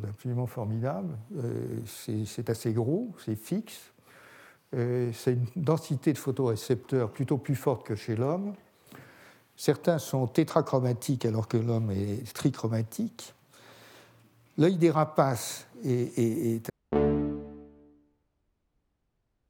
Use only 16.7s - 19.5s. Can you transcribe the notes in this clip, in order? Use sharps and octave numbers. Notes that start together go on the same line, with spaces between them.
D2 D3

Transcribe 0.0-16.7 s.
d'absolument formidable. c'est assez gros, c'est fixe, euh, c'est une densité de photorécepteurs plutôt plus forte que chez l'homme. Certains sont tétrachromatiques alors que l'homme est trichromatique. L'œil des rapaces est,